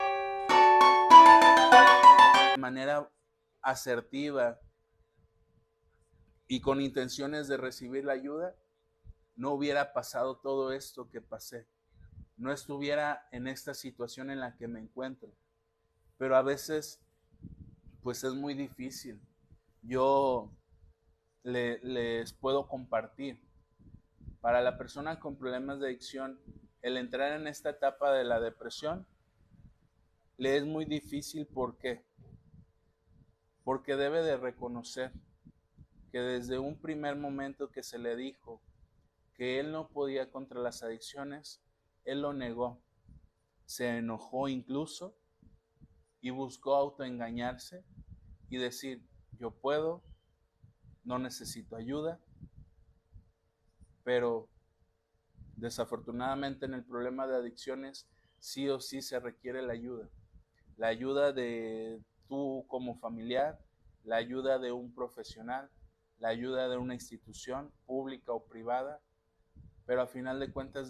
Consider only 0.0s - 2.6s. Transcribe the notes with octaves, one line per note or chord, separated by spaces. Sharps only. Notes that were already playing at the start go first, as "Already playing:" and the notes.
Already playing: G4 C#5
F#4 A4 D5
C#6
E4 B4 D5 B5
A5
A5
G5
F#4 B4 D5 F#5
C#6
B5
A5
G4 C#5 G5